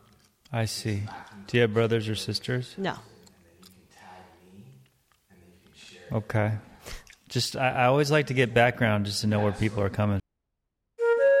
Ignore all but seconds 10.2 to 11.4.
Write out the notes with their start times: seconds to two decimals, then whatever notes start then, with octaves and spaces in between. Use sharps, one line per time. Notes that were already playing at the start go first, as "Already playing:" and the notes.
10.99 A#4
11.18 C#5